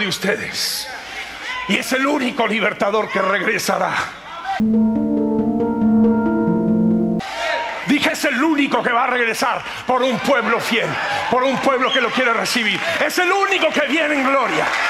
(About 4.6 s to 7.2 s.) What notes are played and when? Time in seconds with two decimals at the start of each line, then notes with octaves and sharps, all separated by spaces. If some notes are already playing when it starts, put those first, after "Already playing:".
Already playing: A3
4.74 A#4
4.95 D4
5.17 A4
5.39 A#3
5.60 A#4
5.81 A3
6.04 A#4
6.26 E4
6.47 F3
6.68 A3
6.91 F4